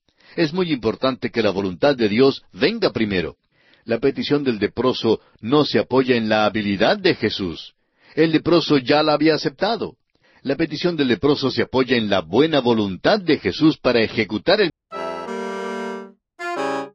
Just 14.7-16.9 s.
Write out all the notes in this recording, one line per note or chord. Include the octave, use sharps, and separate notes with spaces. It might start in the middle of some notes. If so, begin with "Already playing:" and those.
F2 G3 E5
G3 A3 A#3
F4
C#3 G3 E4 G#4